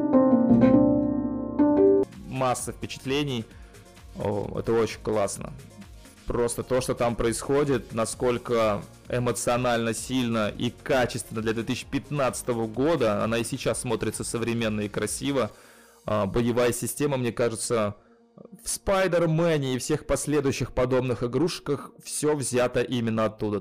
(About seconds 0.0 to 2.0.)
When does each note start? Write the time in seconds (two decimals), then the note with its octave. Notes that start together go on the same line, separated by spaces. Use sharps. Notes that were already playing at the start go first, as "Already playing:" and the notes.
Already playing: C3 D4 D#4
0.13 C4
0.31 A#3
0.49 C2 A#2 A#3
0.61 C4
0.73 D4
1.59 D4
1.77 G4